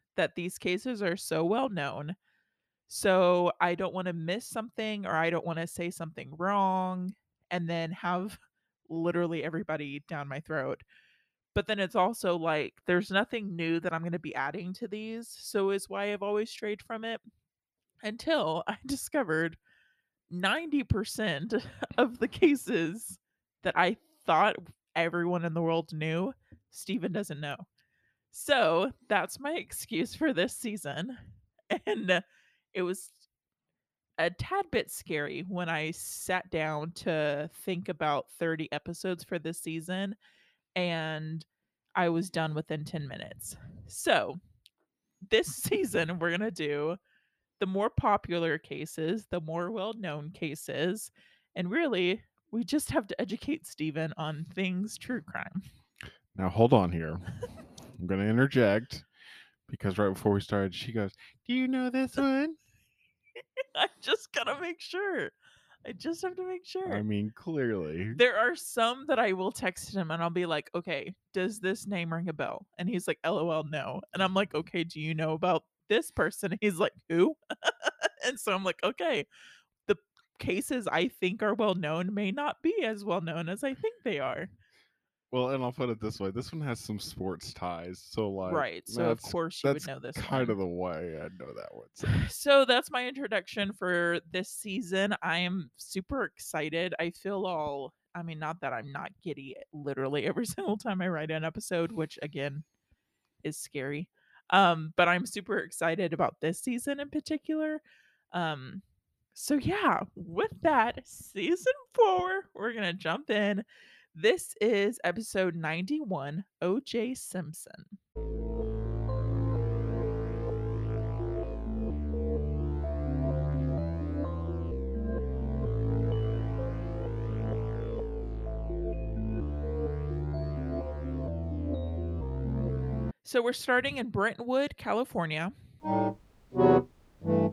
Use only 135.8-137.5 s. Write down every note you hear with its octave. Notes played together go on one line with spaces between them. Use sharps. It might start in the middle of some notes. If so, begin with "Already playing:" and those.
A2 G3 D#4
E2 C3 F#3 B3 F#4
G2 E3 A3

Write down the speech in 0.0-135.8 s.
that these cases are so well known. So I don't want to miss something or I don't want to say something wrong and then have literally everybody down my throat. But then it's also like there's nothing new that I'm going to be adding to these. So is why I've always strayed from it until I discovered 90% of the cases that I thought everyone in the world knew, Steven doesn't know. So that's my excuse for this season. And it was a tad bit scary when I sat down to think about 30 episodes for this season and I was done within 10 minutes. So, this season we're going to do the more popular cases, the more well-known cases, and really we just have to educate Steven on things true crime. Now hold on here. I'm going to interject because right before we started, she goes, "Do you know this one?" I just gotta make sure. I just have to make sure. I mean, clearly. there are some that I will text him and I'll be like, okay, does this name ring a bell? And he's like, LOL, no. And I'm like, okay, do you know about this person? And he's like, who? and so I'm like, okay, the cases I think are well known may not be as well known as I think they are. Well, and I'll put it this way: this one has some sports ties, so like, right. So of course you would know this. kind one. of the way I know that one. So. so that's my introduction for this season. I am super excited. I feel all I mean, not that I'm not giddy literally every single time I write an episode, which again is scary. Um, but I'm super excited about this season in particular. Um, so yeah, with that, season four, we're gonna jump in. This is episode 91, OJ Simpson. So we're starting in Brentwood, California.